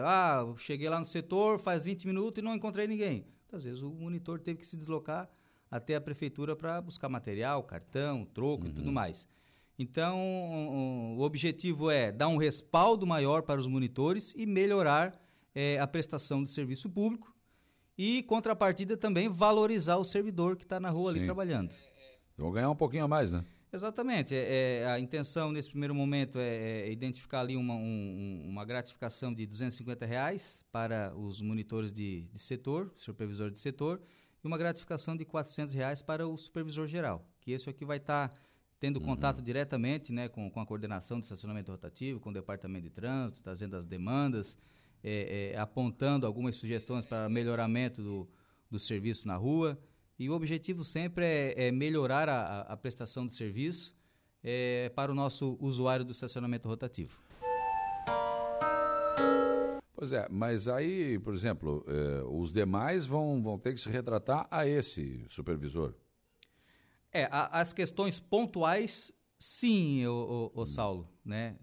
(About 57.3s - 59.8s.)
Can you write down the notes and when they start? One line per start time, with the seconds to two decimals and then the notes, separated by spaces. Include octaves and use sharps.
57.42 B4 A5
57.59 G5
58.07 A#3 D5 B5
58.61 D#4 E6
59.17 C#4 G#4 A#4 B4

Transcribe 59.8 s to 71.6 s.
Pois é, mas aí, por exemplo, eh, os demais vão, vão ter que se retratar a esse supervisor. É, a- as questões pontuais, sim, o, Saulo, né?